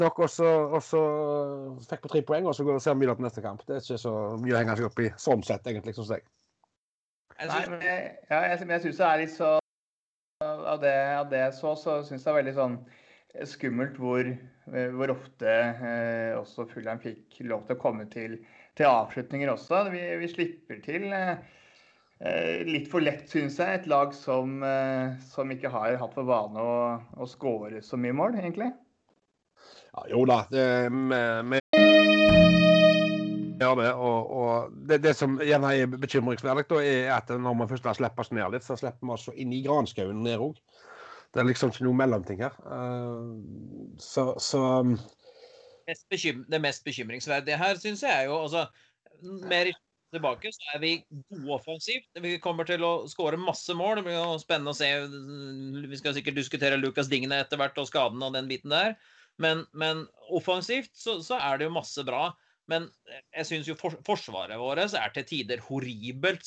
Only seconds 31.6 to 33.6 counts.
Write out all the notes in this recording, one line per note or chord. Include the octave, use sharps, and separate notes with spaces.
G#3 D#4 D#5
C3 F3